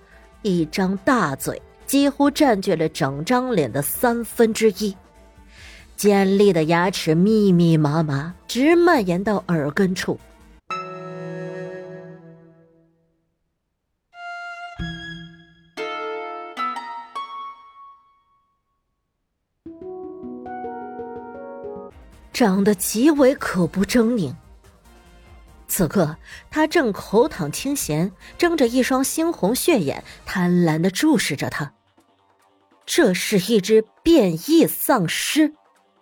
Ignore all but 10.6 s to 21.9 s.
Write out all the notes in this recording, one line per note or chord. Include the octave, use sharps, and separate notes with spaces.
E3 F#3 E6
F5
E3 G#6
D#4 F4 A4
B3 E6
A#5
C#6
E4
F#4
D#4
B3
F#5
A#4
G#4
A#4
A#4
C#5
G#4
G3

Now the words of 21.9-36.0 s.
长得极为可不狰狞。此刻，他正口淌清咸，睁着一双猩红血眼，贪婪的注视着他。这是一只变异丧尸，